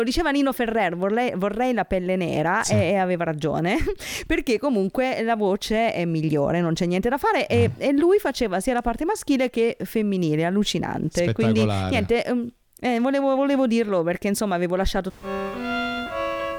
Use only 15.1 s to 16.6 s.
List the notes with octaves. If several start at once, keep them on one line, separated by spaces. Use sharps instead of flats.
G3 C#5
B3 F5
E4 C#5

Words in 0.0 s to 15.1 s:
diceva Nino Ferrer, vorrei, vorrei la pelle nera Sì. e, e aveva ragione, perché comunque la voce è migliore, non c'è niente da fare e, Mm. e lui faceva sia la parte maschile che femminile, allucinante. Quindi niente, ehm, eh, volevo, volevo dirlo perché insomma avevo lasciato